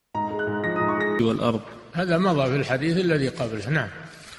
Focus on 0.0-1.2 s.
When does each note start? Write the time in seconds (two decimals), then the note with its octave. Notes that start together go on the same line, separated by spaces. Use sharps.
0.14 G#2 A#5
0.30 G#3
0.39 F#6
0.47 G#2
0.64 F3 A#6
0.76 G#2 D#6
0.88 C#6
0.96 G#3 A#6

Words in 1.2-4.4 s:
والأرض. هذا مضى في الحديث الذي قبله. نعم.